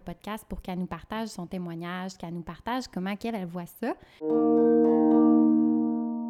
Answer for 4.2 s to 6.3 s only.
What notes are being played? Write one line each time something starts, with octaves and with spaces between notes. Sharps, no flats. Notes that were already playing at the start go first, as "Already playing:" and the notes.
Already playing: D#3
A#3
D#4
D#3
A#3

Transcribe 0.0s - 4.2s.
podcast pour qu'elle nous partage son témoignage, qu'elle nous partage comment qu'elle, elle voit ça.